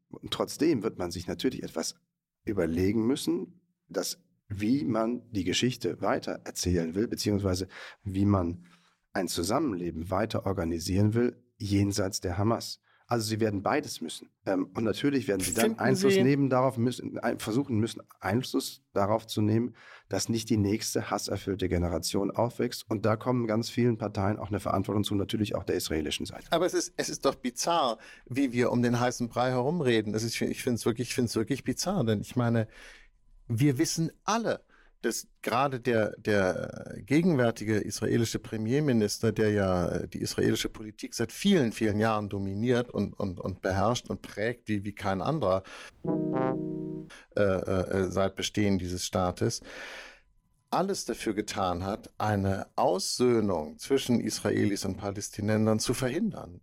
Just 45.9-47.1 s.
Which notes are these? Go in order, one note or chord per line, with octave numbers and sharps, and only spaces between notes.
D#3 E3 F#3 A3 D#4
C3